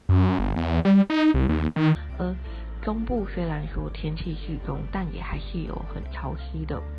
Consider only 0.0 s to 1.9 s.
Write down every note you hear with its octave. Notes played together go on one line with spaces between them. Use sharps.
F#2
G1
E2
G3
D#4
C2
D#2
D#3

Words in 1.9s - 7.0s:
而中部虽然说天气适中，但也还是有很潮湿的